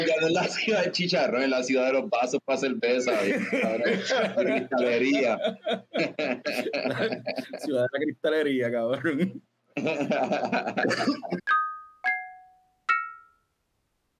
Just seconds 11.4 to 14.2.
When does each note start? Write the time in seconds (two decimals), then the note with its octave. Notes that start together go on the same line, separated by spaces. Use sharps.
11.47 D#6 G6 G#6
12.04 F#5 G#6 C7
12.89 E6 F6 A#6 C#7 E7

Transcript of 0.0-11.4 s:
no es la ciudad de chicharrón, es la ciudad de los vasos para cerveza. cabrón, cristalería. Ciudad de la cristalería, cabrón.